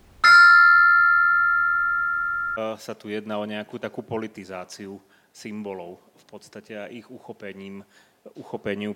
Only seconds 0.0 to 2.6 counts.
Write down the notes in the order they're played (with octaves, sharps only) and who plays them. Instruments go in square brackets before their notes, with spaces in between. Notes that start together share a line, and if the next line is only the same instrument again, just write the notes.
[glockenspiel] E6 F6 A6 C7